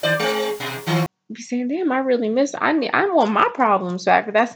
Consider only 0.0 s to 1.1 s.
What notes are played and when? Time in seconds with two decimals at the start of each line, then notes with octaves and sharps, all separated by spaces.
0.03 D#3 C5 D5
0.19 G#3 C4
0.60 B2
0.86 D#3 F3